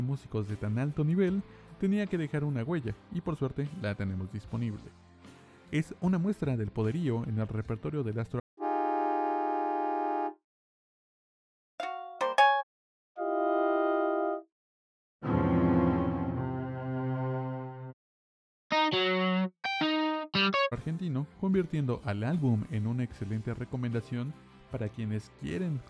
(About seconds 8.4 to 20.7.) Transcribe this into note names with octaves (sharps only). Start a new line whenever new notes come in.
D#4 F4 G4 G#4
F#4 F5
G3 A#3 C5
C#5 G#5
E4 F4 G4 D#5 F5
E2 G#2 B2 F3 C4 C#4
C3
D#4
F#3
G5
D#4
G3
C#5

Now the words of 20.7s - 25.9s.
argentino, convirtiendo al álbum en una excelente recomendación para quienes quieren